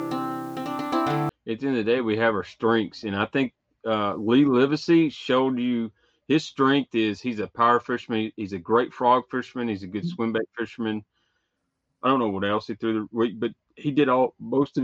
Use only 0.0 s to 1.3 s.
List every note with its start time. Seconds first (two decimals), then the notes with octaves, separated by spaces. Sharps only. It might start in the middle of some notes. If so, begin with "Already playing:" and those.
Already playing: C3 E3 D4
0.11 C4
0.57 C4
0.66 D4
0.79 D4
0.92 C4 E4
1.06 D3 A3 D4